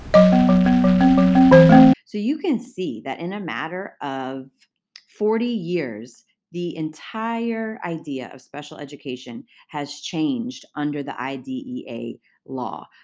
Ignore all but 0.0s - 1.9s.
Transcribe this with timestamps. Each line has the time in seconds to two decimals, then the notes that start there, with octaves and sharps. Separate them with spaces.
0.14 F#3 D#5
0.32 B3
0.49 F#3
0.66 B3
0.84 F#3
1.01 C4
1.18 F#3
1.35 C4
1.51 E3 C5
1.69 A3 C4